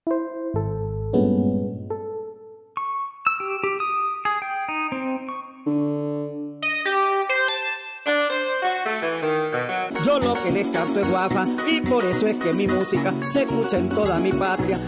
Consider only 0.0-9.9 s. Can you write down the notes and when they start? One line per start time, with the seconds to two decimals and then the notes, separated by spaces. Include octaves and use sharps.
0.07 E4 C5
0.54 G#1 A4
1.13 G2 A#2 G#3 B3 C#4
1.90 A4
2.77 C#6
3.27 E6
3.40 G4
3.64 G4
3.80 D#6
4.25 G#4
4.42 G5
4.69 D#4
4.92 C4
5.29 C#6
5.66 D3
6.62 D#5
6.85 G4
7.29 C5
7.48 A5
8.06 D4
8.30 C5
8.62 F#4
8.85 A3
9.02 E3
9.23 D#3
9.53 B2
9.69 F#3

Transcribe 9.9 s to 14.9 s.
Yo lo que les canto es guafa, y por eso es que mi música se escucha en toda mi patria.